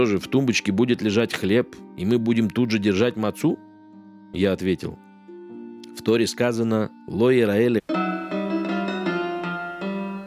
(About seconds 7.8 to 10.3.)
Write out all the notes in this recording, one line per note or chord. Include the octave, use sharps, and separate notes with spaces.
D#4
F#3 E4
G3 D#4
E4
E4
G3 F4
F#4
F3 F4
F3
G3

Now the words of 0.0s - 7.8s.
же, в тумбочке будет лежать хлеб, и мы будем тут же держать мацу? Я ответил, в Торе сказано «Ло Ираэле